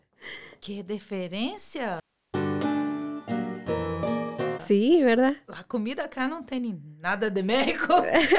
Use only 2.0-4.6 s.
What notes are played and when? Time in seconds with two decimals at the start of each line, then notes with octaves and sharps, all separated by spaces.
2.34 G2 D3 G3 F#4 A4
2.62 A3 D4 G#5
3.28 F#3 G3 A#3 F5
3.66 F2 E3 A#4
4.03 A#3 G#4 D5
4.38 D#3 C4 F#4 F5